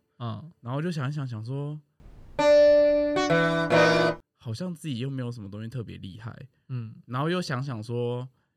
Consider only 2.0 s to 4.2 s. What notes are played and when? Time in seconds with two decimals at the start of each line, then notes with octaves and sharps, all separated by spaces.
2.39 D4
3.16 F#4
3.30 E3
3.70 A#2 E3 D#4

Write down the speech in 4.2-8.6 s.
好像自己又没有什么东西特别厉害，嗯，然后又想想说，